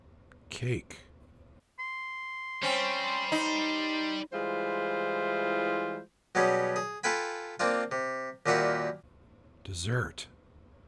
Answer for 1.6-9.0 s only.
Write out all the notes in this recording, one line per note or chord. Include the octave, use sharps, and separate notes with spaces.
C6
G3 C4 C#4
D#4
E3 G3 G#3 E4 F4 C5
B2 F#3 G3 C#4 G#4
G#4
F4 A4 B4 G5 G#5 B5
A#3 C4 D4 F4
C3
D#2 A#2 G3 F4 F#4 E5